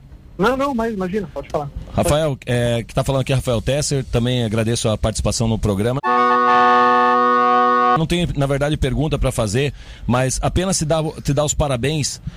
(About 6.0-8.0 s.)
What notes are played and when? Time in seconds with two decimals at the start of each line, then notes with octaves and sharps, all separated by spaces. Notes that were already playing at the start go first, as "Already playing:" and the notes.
6.04 B3 F#4 A5
6.17 F#5
6.30 A5
6.48 A5